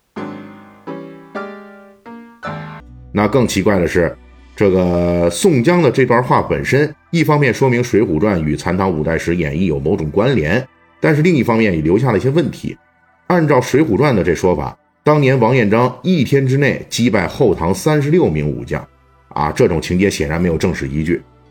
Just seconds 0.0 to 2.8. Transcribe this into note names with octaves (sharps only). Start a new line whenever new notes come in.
G#2 D#3 F#3 C4 D4
E3 G3 C#4
G#3 G4 D5 D6 F6
A#3
G#1 D#2 D5 E6 F#6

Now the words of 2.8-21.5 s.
那更奇怪的是。这个宋江的这段话本身，一方面说明《水浒传》与残唐五代史演义有某种关联，但是另一方面也留下了一些问题。按照《水浒传》的这说法，当年王彦章一天之内击败后唐三十六名武将，啊，这种情节显然没有正史依据，